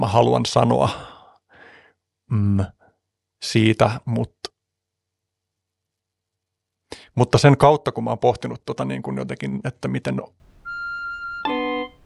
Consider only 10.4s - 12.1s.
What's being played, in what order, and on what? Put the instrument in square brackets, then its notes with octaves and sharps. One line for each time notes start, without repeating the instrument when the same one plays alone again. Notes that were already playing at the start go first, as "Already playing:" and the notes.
[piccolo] F6
[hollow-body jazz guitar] B3 D4 A5 [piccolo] C6